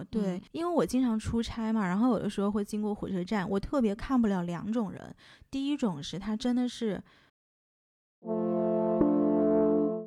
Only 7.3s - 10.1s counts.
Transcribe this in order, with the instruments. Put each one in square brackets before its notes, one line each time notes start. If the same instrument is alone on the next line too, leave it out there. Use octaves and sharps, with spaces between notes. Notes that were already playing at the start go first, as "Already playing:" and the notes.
[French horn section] F3 A3
[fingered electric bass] D4